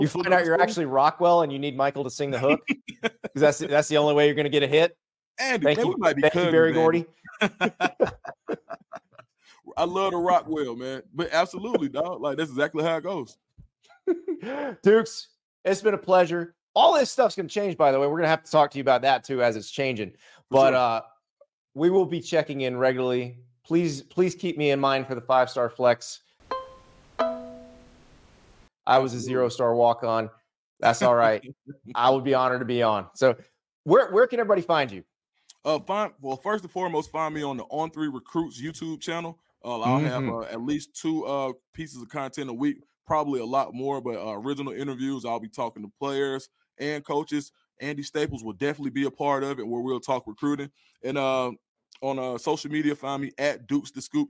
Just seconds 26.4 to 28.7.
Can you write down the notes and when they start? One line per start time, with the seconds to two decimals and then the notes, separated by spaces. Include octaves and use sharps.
26.51 C5
27.19 B3 E5